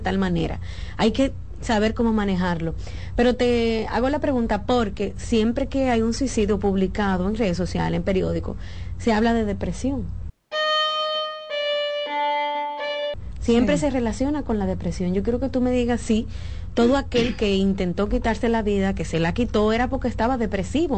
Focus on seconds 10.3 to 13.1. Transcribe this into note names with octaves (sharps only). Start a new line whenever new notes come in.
D#5
D5
D4
D5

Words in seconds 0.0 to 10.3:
tal manera. Hay que saber cómo manejarlo. Pero te hago la pregunta porque siempre que hay un suicidio publicado en redes sociales, en periódicos, se habla de depresión.